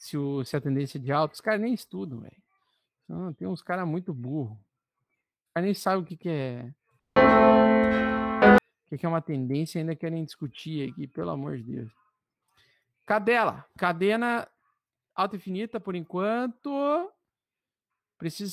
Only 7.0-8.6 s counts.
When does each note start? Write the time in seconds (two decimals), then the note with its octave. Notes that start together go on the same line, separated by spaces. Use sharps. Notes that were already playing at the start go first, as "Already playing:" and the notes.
7.16 A3 C4
8.42 G#3 B3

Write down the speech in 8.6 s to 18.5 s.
o que, é uma tendência ainda querem discutir aqui, pelo amor de Deus. Cadela, cadena alta infinita por enquanto. Precisa